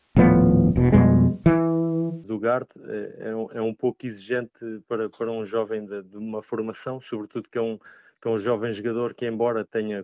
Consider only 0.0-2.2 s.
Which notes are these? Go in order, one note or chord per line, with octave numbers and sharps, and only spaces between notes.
D#1 A2 F3 B3
E1 B2
F2 B2 G3 G#3
E3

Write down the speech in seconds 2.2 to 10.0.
do Ugarte é, um, é um pouco exigente para, um jovem de uma formação, sobretudo que é um que é um jovem jogador que, embora tenha